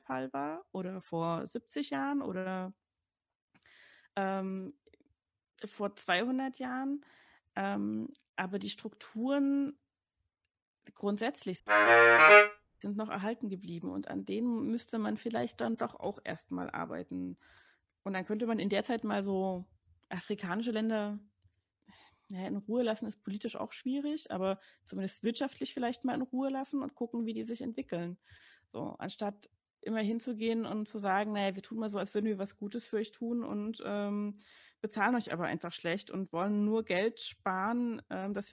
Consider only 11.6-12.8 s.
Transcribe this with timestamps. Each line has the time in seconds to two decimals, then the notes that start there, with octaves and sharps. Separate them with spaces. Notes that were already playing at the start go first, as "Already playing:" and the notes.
11.69 G#2
11.85 A#2
12.18 D#3
12.28 G#3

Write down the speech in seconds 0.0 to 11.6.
Fall war oder vor 70 Jahren oder ähm, vor 200 Jahren. Ähm, aber die Strukturen grundsätzlich